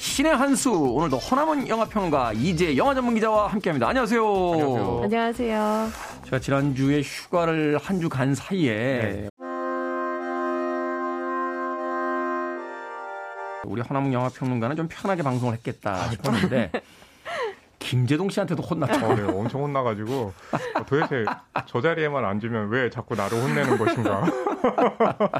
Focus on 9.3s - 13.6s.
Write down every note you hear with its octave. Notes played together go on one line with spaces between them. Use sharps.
C4 F4 C5 D#5
C4 F4 C5 D#5
C4 F4 C5 D#5
C4 F4 C5 D#5
G4 A#4 D5 F5 A5
G4 A#4 D5 F5 A5